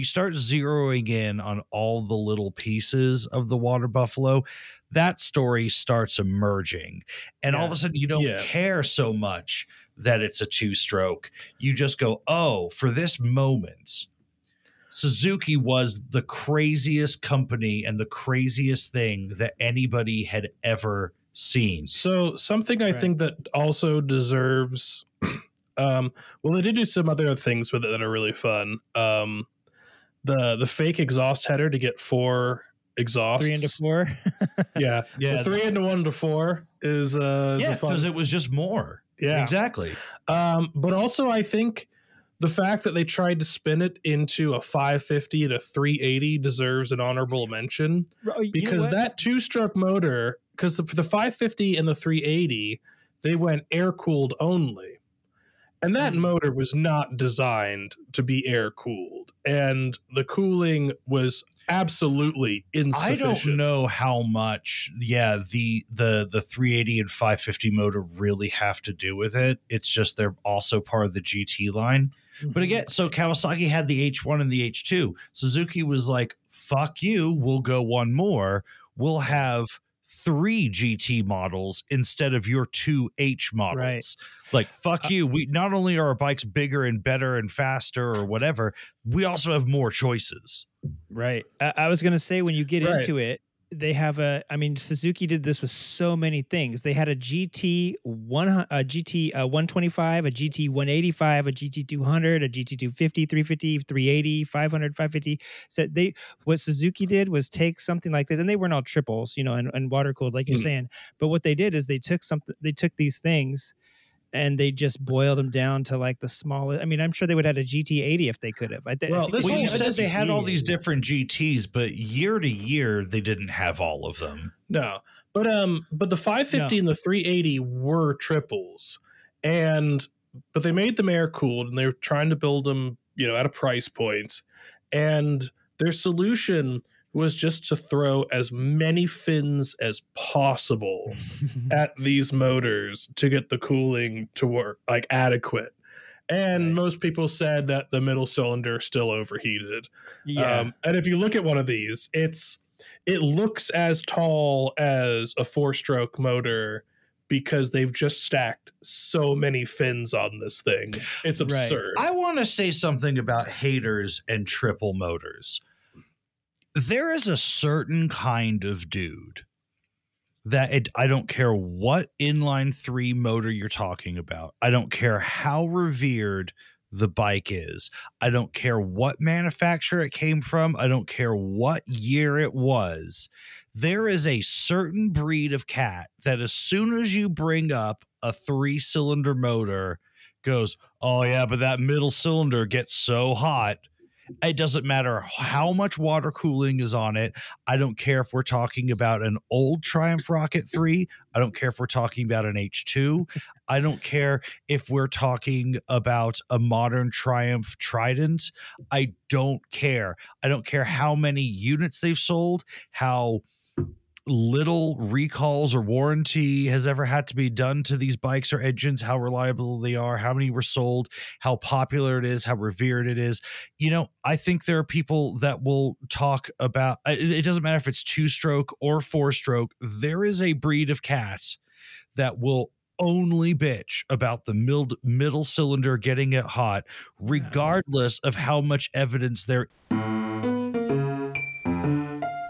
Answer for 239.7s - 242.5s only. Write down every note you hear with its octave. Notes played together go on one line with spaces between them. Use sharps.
A2
B3
A#3
C#3
D7
F2
D3
F5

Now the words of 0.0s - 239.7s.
you start zeroing in on all the little pieces of the water buffalo, that story starts emerging. And all of a sudden you don't Yeah. care so much that it's a two stroke. You just go, "Oh, for this moment, Suzuki was the craziest company and the craziest thing that anybody had ever seen. So something I think that also deserves um well they did do some other things with it that are really fun. Um the the fake exhaust header to get four exhausts. three into four. Yeah. Yeah. The three into one to four is uh Yeah, because it was just more. Yeah. Exactly. Um, but also, I think the fact that they tried to spin it into a 550 and a 380 deserves an honorable mention Bro, you know because that two stroke motor, because for the 550 and the 380, they went air cooled only. And that Hmm. motor was not designed to be air cooled. And the cooling was absolutely insufficient. I don't know how much yeah, the the the 380 and 550 motor really have to do with it. It's just they're also part of the GT line. But again, so Kawasaki had the H1 and the H2. Suzuki was like, "Fuck you, we'll go one more. We'll have three GT models instead of your two H models. Right. Like, fuck uh, you. We not only are our bikes bigger and better and faster or whatever, we also have more choices. Right. I, I was going to say when you get Right. into it, they have a. I mean, Suzuki did this with so many things. They had a GT one, a GT uh, 125, a GT 185, a GT 200, a GT 250, 350, 380, 500, 550. So they what Suzuki did was take something like this, and they weren't all triples, you know, and, and water cooled like you're Mm. saying. But what they did is they took something. They took these things. And they just boiled them down to like the smallest. I mean, I'm sure they would have had a GT80 if they could have. I, I Well, this Well, said they had all these different GTs, but year to year they didn't have all of them. No, but um, but the 550 No. and the 380 were triples, and but they made them air cooled, and they were trying to build them, you know, at a price point, and their solution was just to throw as many fins as possible at these motors to get the cooling to work like adequate. And most people said that the middle cylinder still overheated. Yeah. Um, and if you look at one of these, it's it looks as tall as a four stroke motor because they've just stacked so many fins on this thing. It's absurd. I want to say something about haters and triple motors. There is a certain kind of dude that it, I don't care what inline three motor you're talking about. I don't care how revered the bike is. I don't care what manufacturer it came from. I don't care what year it was. There is a certain breed of cat that as soon as you bring up a three cylinder motor, goes, Oh, yeah, but that middle cylinder gets so hot. It doesn't matter how much water cooling is on it. I don't care if we're talking about an old Triumph Rocket 3. I don't care if we're talking about an H2. I don't care if we're talking about a modern Triumph Trident. I don't care. I don't care how many units they've sold, how little recalls or warranty has ever had to be done to these bikes or engines, how reliable they are, how many were sold, how popular it is, how revered it is. You know, I think there are people that will talk about it doesn't matter if it's two stroke or four stroke, there is a breed of cats that will only bitch about the middle middle cylinder getting it hot regardless of how much evidence there